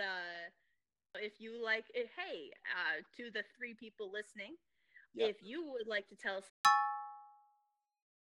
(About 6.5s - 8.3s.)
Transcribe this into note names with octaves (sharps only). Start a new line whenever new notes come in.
G#5 C#6 E6 A6